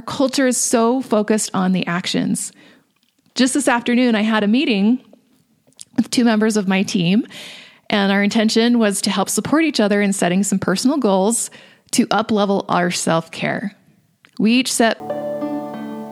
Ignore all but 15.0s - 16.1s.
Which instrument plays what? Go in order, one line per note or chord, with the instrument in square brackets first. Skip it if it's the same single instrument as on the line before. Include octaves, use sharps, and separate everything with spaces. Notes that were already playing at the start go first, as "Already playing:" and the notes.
Already playing: [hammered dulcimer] A2 D3
[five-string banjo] D5
D4
A3